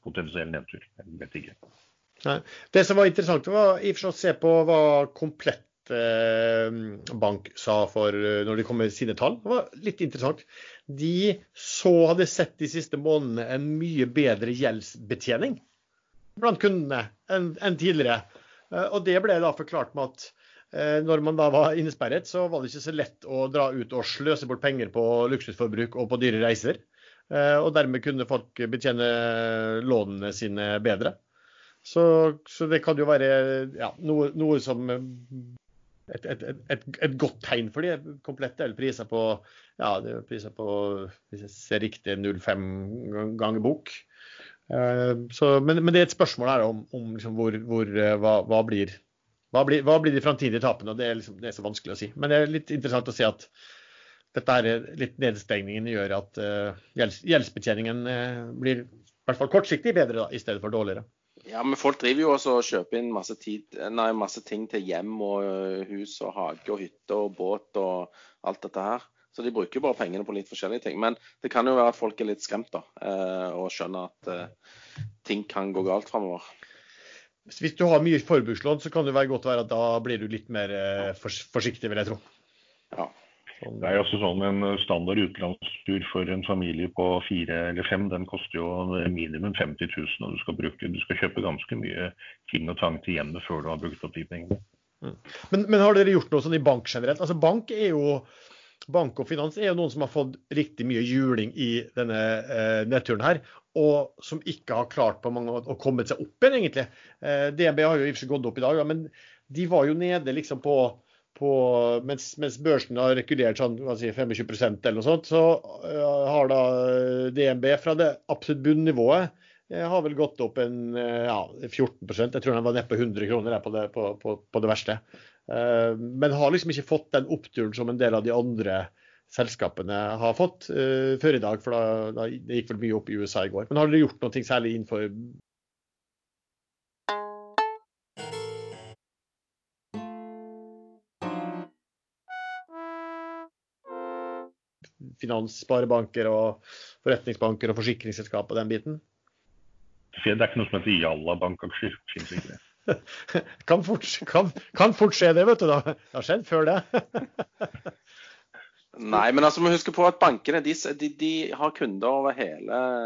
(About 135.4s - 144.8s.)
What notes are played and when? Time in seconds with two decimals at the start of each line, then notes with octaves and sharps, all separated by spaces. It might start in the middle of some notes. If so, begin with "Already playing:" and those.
137.09 G#3
137.58 A4
138.17 B1 A2 D#3 F#4 A#4 C6
138.32 A1 A4 A#4 A5 C6 C#6
138.72 F#2 A2
139.94 A3 F4
141.21 F3 F#3 A#3 D4 D#4 F4
142.29 F#5
142.71 E4
143.87 C4 F4 A4 A#4 C5